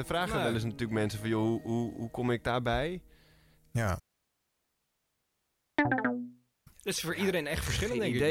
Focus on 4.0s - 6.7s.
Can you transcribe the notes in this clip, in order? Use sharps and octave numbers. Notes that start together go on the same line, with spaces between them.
D4
B2
C4
A3
B2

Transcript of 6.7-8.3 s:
Het is voor iedereen echt verschillend, Geen denk ik.